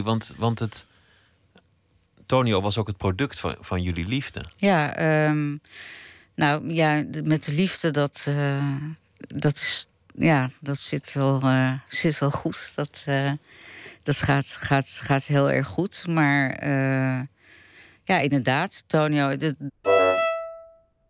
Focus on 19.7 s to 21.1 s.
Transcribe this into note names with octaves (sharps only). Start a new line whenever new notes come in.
G2 E5
F#2